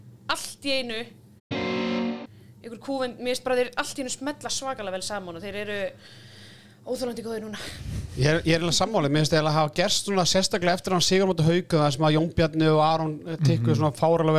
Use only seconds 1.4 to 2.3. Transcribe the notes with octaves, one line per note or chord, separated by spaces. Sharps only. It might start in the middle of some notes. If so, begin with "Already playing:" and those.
F#3 A#3 C#4 D4 C5